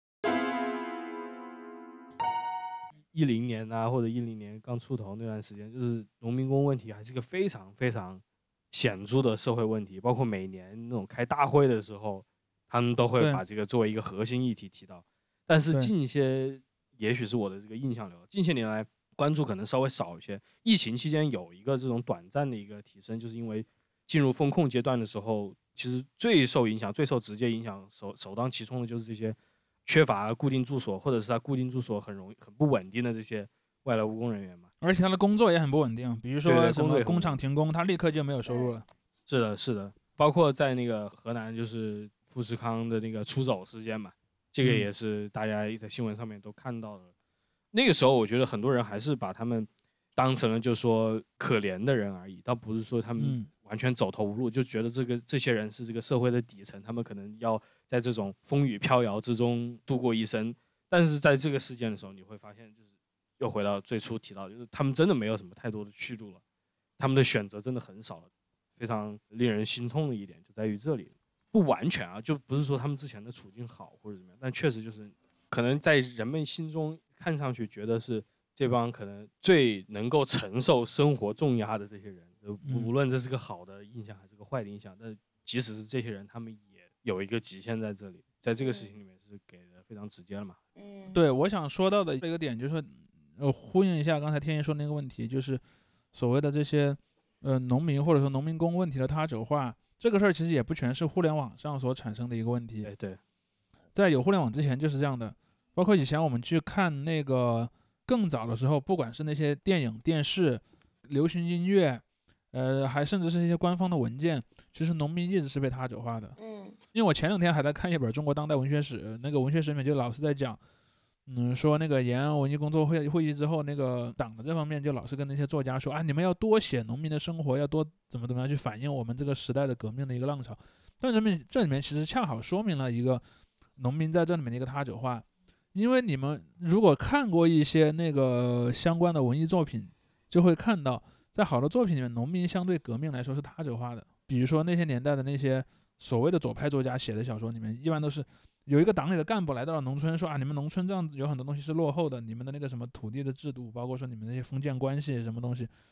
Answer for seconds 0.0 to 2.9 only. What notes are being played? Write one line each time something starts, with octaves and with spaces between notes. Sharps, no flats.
B3 C4 E4 F4 G#4
F#5 A#5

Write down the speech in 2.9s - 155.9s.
一零年啊，或者一零年刚出头那段时间，就是农民工问题还是个非常非常显著的社会问题，包括每年那种开大会的时候，他们都会把这个作为一个核心议题提到。但是近些，也许是我的这个印象流，近些年来关注可能稍微少一些。疫情期间有一个这种短暂的一个提升，就是因为进入风控阶段的时候，其实最受影响、最受直接影响、首首当其冲的就是这些缺乏固定住所，或者是他固定住所很容易很不稳定的这些外来务工人员嘛。而且他的工作也很不稳定，比如说什么工厂停工，他立刻就没有收入了。是的，是的，包括在那个河南，就是富士康的那个出走事件嘛，这个嗯也是大家在新闻上面都看到的。那个时候，我觉得很多人还是把他们当成了就说可怜的人而已，倒不是说他们嗯，完全走投无路，就觉得这个这些人是这个社会的底层，他们可能要在这种风雨飘摇之中度过一生。但是在这个事件的时候，你会发现，就是又回到最初提到，就是他们真的没有什么太多的去路了，他们的选择真的很少了。非常令人心痛的一点就在于这里，不完全啊，就不是说他们之前的处境好或者怎么样，但确实就是可能在人们心中看上去觉得是这帮可能最能够承受生活重压的这些人，无论这是个好的印象还是个坏的印象，但即使是这些人，他们也有一个极限在这里，在这个事情里面是给的非常直接了嘛。嗯，对，我想说到的一个点就是，呃，呼应一下刚才天一说那个问题，就是所谓的这些呃农民或者说农民工问题的他者化，这个事儿其实也不全是互联网上所产生的一个问题。哎，对，在有互联网之前就是这样的，包括以前我们去看那个更早的时候，不管是那些电影、电视、流行音乐，呃，还甚至是一些官方的文件，其实农民一直是被他者化的。嗯因为我前两天还在看一本中国当代文学史，那个文学史里面就老是在讲，嗯，说那个延安文艺工作会会议之后，那个党的这方面就老是跟那些作家说啊，你们要多写农民的生活，要多怎么怎么样去反映我们这个时代的革命的一个浪潮。但这面这里面其实恰好说明了一个农民在这里面的一个他者化，因为你们如果看过一些那个相关的文艺作品，就会看到在好多作品里面，农民相对革命来说是他者化的。比如说那些年代的那些所谓的左派作家写的小说里面，一般都是有一个党里的干部来到了农村，说啊，你们农村这样子有很多东西是落后的，你们的那个什么土地的制度，包括说你们那些封建关系什么东西，